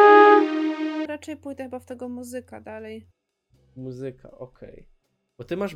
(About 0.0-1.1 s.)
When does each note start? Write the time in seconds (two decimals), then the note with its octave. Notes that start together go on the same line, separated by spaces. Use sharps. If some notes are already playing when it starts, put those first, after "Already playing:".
Already playing: D#4 F4 G4 G#4
0.25 D#4